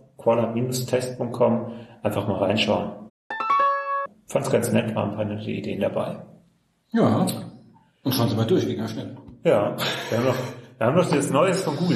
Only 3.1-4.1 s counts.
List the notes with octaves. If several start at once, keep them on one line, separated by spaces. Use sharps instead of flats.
A5
E6
C#6
C#5